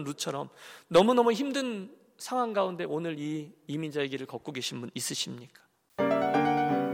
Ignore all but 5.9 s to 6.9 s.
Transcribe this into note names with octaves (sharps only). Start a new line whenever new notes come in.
C#3 G3 A#3 D5
E5
F#5
D3 A#3 G5
F#5
F#5
C#3 G3 B3